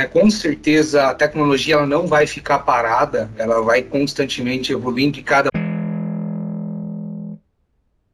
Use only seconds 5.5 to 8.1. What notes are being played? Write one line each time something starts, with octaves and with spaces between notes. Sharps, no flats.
E3 G#3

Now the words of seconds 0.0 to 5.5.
Com certeza a tecnologia ela não vai ficar parada, ela vai constantemente evoluindo e cada